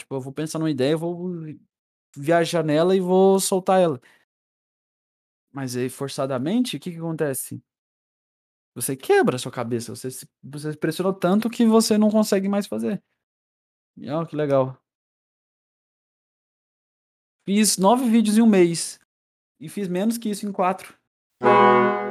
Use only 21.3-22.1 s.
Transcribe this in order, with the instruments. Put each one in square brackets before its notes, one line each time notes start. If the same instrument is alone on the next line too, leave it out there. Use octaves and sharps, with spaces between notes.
[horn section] B2 G#3 B3 F#4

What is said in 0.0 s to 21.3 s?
Tipo, eu vou pensar numa ideia, vou viajar nela e vou soltar ela. Mas aí, forçadamente, o que que acontece? Você quebra a sua cabeça, você se você pressionou tanto que você não consegue mais fazer. E ó, que legal. Fiz 9 vídeos em 1 mês, e fiz menos que isso em 4.